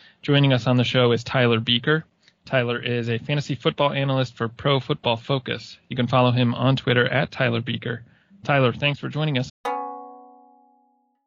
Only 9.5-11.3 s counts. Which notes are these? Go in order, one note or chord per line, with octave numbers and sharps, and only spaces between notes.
B3 C#4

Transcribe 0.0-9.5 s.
Joining us on the show is Tyler Buecher. Tyler is a fantasy football analyst for Pro Football Focus. You can follow him on Twitter at Tyler Buecher. Tyler, thanks for joining us.